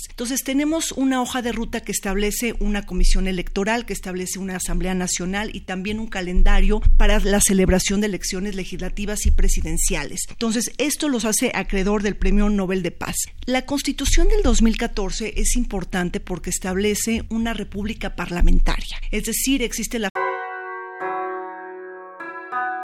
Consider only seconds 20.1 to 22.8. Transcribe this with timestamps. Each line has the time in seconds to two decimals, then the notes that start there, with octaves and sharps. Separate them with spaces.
20.15 F#4 A#4 C5 B5
21.00 F#3 E4
22.20 E4
22.52 B3